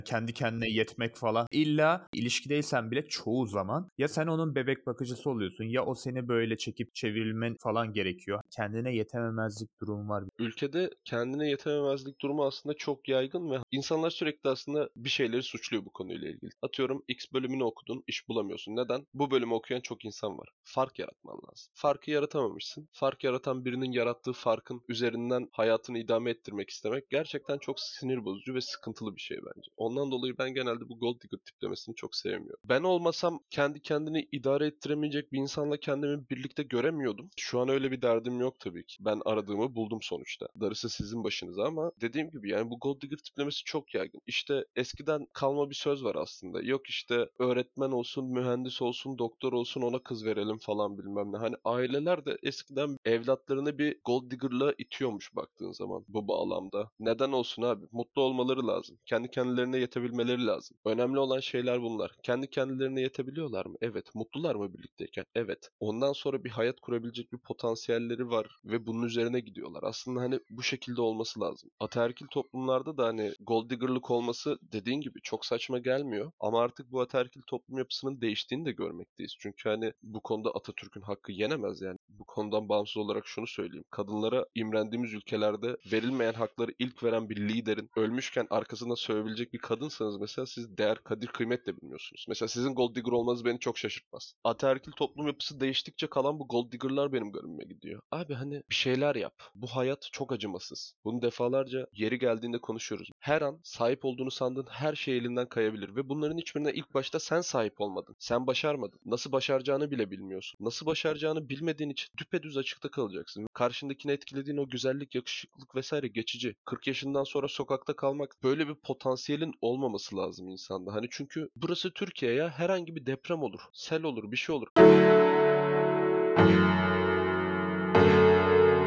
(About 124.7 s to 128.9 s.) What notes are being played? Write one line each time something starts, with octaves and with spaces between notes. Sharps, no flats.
D3 F#3 A3 E4
F#2 E3 A3
F#2 D3 A3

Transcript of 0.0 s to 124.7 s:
Kendi kendine yetmek falan. İlla ilişkideysen bile çoğu zaman ya sen onun bebek bakıcısı oluyorsun ya o seni böyle çekip çevrilmen falan gerekiyor. Kendine yetememezlik durumu var. Ülkede kendine yetememezlik durumu aslında çok yaygın ve insanlar sürekli aslında bir şeyleri suçluyor bu konuyla ilgili. Atıyorum X bölümünü okudun, iş bulamıyorsun. Neden? Bu bölümü okuyan çok insan var. Fark yaratman lazım. Farkı yaratamamışsın. Fark yaratan birinin yarattığı farkın üzerinden hayatını idame ettirmek istemek gerçekten çok sinir bozucu ve sıkıntılı bir şey bence. Ondan dolayı ben genelde bu gold digger tiplemesini çok sevmiyorum. Ben olmasam kendi kendini idare ettiremeyecek bir insanla kendimi birlikte göremiyordum. Şu an öyle bir derdim yok tabii ki. Ben aradığımı buldum sonuçta. Darısı sizin başınıza ama dediğim gibi yani bu gold digger tiplemesi çok yaygın. İşte eskiden kalma bir söz var aslında. Yok işte öğretmen olsun, mühendis olsun, doktor olsun ona kız verelim falan bilmem ne. Hani aileler de eskiden evlatlarını bir gold digger'la itiyormuş baktığın zaman bu bağlamda. Neden olsun abi? Mutlu olmaları lazım. Kendi kendilerine yetebilmeleri lazım. Önemli olan şeyler bunlar. Kendi kendilerine yetebiliyorlar mı? Evet. Mutlular mı birlikteyken? Evet. Ondan sonra bir hayat kurabilecek bir potansiyelleri var ve bunun üzerine gidiyorlar. Aslında hani bu şekilde olması lazım. Ataerkil toplumlarda da hani gold digger'lık olması dediğin gibi çok saçma gelmiyor. Ama artık bu ataerkil toplum yapısının değiştiğini de görmekteyiz. Çünkü hani bu konuda Atatürk'ün hakkı yenemez yani. Bu konudan bağımsız olarak şunu söyleyeyim. Kadınlara imrendiğimiz ülkelerde verilmeyen hakları ilk veren bir liderin ölmüşken arkasında sövebilecek bir kadınsanız mesela siz değer, kadir, kıymet de bilmiyorsunuz. Mesela sizin gold digger olmanız beni çok şaşırtmaz. Ataerkil toplum yapısı değiştikçe kalan bu gold digger'lar benim gönlüme gidiyor. Abi hani bir şeyler yap. Bu hayat çok acımasız. Bunu defalarca yeri geldiğinde konuşuyoruz. Her an sahip olduğunu sandığın her şey elinden kayabilir ve bunların hiçbirine ilk başta sen sahip olmadın. Sen başarmadın. Nasıl başaracağını bile bilmiyorsun. Nasıl başaracağını bilmediğin için düpedüz açıkta kalacaksın. Karşındakini etkilediğin o güzellik, yakışıklılık vesaire geçici. 40 yaşından sonra sokakta kalmak böyle bir potansiyelin olmaması lazım insanda. Hani çünkü burası Türkiye ya herhangi bir deprem olur, sel olur, bir şey olur.